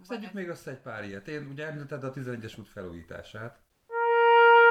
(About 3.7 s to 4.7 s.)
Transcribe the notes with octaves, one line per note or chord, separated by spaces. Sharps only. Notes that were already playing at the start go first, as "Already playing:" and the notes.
A#4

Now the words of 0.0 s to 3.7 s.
Szedjük még össze egy pár ilyet. Én ugye említetted a 11-es út felújítását,